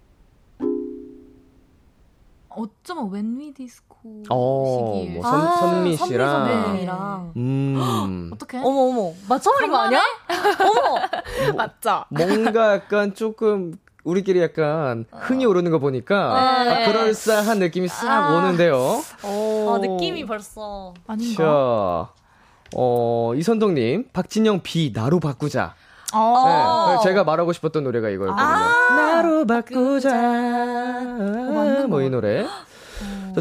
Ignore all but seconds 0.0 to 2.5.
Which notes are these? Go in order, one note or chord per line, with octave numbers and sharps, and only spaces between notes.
C4 D4 F4 G#4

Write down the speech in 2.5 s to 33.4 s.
어쩌면 웬위 디스코 어, 시기에. 뭐 선, 아, 선미 씨랑. 선배님이랑. 음. 어떻게? 어머, 어머. 맞춰버린 거 아니야? 어머! 뭐, 맞죠? 뭔가 약간 조금 우리끼리 약간 흥이 오르는 거 보니까 네. 아, 그럴싸한 느낌이 싹 아. 오는데요. 오. 아, 느낌이 벌써 아닌가? 자, 어, 이선동님, 박진영 비 나로 바꾸자. 어. 네, 제가 말하고 싶었던 노래가 이거였거든요. 아~ 나로 바꾸자. 어, 뭐이 노래. 자,